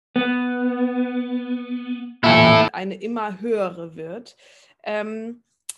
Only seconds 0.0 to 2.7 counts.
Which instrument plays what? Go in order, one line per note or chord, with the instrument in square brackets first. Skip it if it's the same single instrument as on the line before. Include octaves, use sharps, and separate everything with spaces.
[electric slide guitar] B3
[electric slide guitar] E2 A#2 [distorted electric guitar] E4 A4